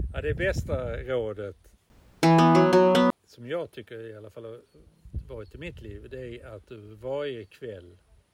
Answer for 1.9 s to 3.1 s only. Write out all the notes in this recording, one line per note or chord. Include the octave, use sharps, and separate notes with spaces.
E3
B3
F#3
F#3
B3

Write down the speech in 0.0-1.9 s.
Ja, det bästa rådet